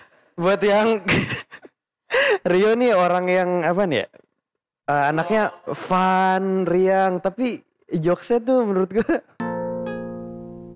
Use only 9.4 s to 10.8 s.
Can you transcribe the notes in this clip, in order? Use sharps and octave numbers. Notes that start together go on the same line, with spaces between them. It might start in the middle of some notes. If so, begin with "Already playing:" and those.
Already playing: A#2 F3 A#3 A4
G#4